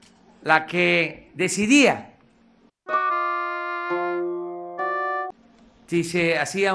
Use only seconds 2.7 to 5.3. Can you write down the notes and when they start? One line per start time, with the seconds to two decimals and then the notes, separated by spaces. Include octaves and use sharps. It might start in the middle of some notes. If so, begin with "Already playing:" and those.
2.89 F#4 D#5 D6
3.10 F4
3.90 F3
4.79 F#4 D5